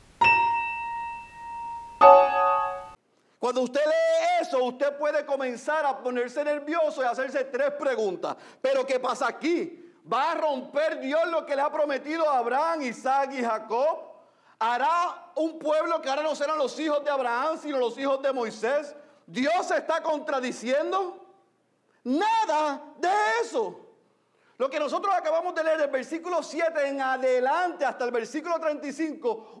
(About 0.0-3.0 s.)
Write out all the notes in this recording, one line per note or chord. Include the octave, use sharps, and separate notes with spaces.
A#5 E7
C#5 F#5 G#5 A5 D#6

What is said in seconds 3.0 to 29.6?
Cuando usted lee eso, usted puede comenzar a ponerse nervioso y hacerse tres preguntas. Pero ¿qué pasa aquí? ¿Va a romper Dios lo que le ha prometido a Abraham, Isaac y Jacob? ¿Hará un pueblo que ahora no serán los hijos de Abraham, sino los hijos de Moisés? ¿Dios se está contradiciendo? Nada de eso. Lo que nosotros acabamos de leer del versículo 7 en adelante hasta el versículo 35